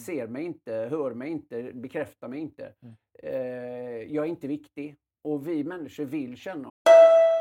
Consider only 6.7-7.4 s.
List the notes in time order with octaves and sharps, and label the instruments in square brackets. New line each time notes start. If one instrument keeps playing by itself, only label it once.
[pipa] E5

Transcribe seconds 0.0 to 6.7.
ser mig inte, hör mig inte, bekräftar mig inte. Mm. Eh, jag är inte viktig. Och vi människor vill känna